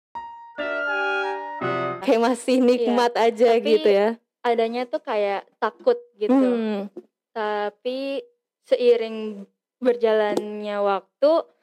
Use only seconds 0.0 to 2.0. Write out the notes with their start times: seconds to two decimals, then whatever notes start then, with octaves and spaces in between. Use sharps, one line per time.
0.15 A#5
0.58 D4 F#4 A#4 E5 F6 A6 F7
0.87 G4 G#5
1.24 A#5
1.61 C3 F3 F#3 D5 E5 F#5 D#6